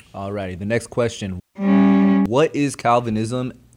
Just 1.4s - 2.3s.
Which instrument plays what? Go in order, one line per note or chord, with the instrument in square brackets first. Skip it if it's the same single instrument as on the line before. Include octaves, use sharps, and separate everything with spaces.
[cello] G3 C#4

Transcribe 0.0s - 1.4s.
Alrighty, the next question.